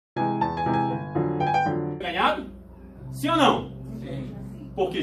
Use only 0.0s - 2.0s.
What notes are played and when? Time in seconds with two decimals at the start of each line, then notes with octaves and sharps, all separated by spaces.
0.16 C3 E3 G#3 G#5
0.41 E2 A5
0.57 G#5
0.66 C3 E3 G#3
0.73 G#5
0.90 G1
1.15 F2 D3 F#3
1.40 G1 G5
1.47 G#5
1.54 G5
1.65 F2 D3 F#3